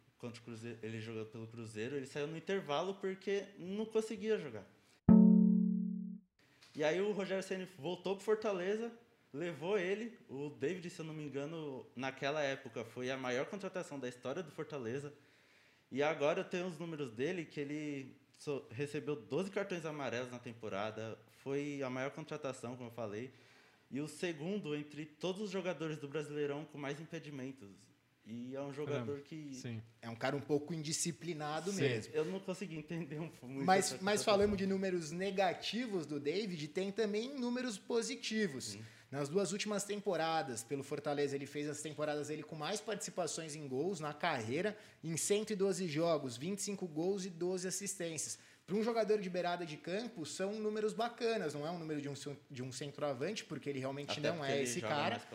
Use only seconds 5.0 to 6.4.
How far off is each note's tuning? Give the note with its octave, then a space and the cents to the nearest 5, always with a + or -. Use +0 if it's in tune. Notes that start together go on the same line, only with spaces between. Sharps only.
F#3 -15 A3 +0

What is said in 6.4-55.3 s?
E aí o Rogério Ceni voltou para Fortaleza, levou ele. O David, se eu não me engano, naquela época foi a maior contratação da história do Fortaleza. E agora eu tenho os números dele que ele recebeu 12 cartões amarelos na temporada, foi a maior contratação, como eu falei, e o segundo entre todos os jogadores do Brasileirão com mais impedimentos. E é um jogador que. Sim. É um cara um pouco indisciplinado Sim. mesmo. Eu não consegui entender um muito. Mas, mas falamos de números negativos do David, tem também números positivos. Sim. Nas duas últimas temporadas, pelo Fortaleza, ele fez as temporadas ele com mais participações em gols na carreira, em 112 jogos, 25 gols e 12 assistências. Para um jogador de beirada de campo, são números bacanas, não é um número de um, de um centroavante, porque ele realmente Até não é esse cara.